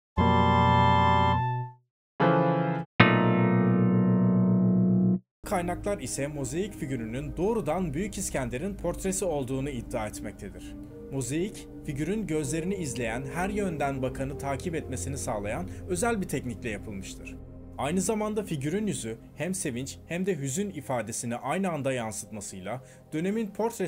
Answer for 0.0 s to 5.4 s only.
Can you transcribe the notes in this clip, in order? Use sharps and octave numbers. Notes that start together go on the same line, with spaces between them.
F2 B2 F#3 G3 A#3 A5 C6
C#3 E3 F3 A4 B4 C5
B1 A#2 A3 D#4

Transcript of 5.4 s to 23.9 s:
kaynaklar ise mozaik figürünün doğrudan Büyük İskender'in portresi olduğunu iddia etmektedir. Mozaik, figürün gözlerini izleyen, her yönden bakanı takip etmesini sağlayan özel bir teknikle yapılmıştır. Aynı zamanda figürün yüzü hem sevinç hem de hüzün ifadesini aynı anda yansıtmasıyla dönemin portre